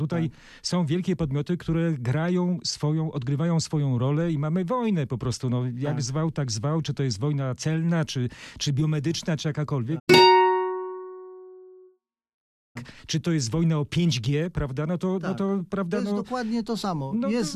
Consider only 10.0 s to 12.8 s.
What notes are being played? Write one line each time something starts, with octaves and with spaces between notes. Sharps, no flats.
F#4 A#5